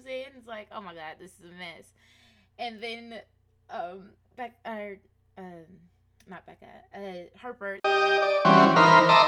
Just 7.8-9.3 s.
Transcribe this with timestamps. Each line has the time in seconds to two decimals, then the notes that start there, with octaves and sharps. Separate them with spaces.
7.84 G4 D#5
8.22 D5
8.45 E3 G3 C4 C#4 F#4
8.76 E3 D#4 A#4 C5 B5 F6
9.09 D#5 E5 A5 A#5 C6 D6